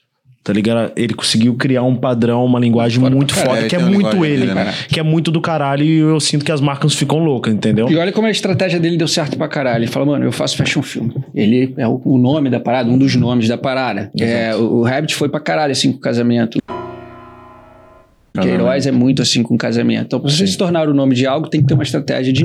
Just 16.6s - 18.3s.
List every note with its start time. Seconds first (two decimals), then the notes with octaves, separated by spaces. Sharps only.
16.68 B1 F#2 F4 B5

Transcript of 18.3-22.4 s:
O Casamento. Queiroz é muito assim com casamento. Então, pra você se tornar o nome de algo, tem que ter uma estratégia de